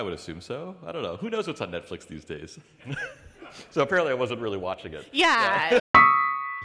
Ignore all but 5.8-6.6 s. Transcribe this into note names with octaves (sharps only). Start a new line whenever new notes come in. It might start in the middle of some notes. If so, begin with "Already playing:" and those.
C#6 D#6 E6 B6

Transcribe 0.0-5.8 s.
would assume so. I don't know. Who knows what's on Netflix these days? so apparently I wasn't really watching it. Yeah.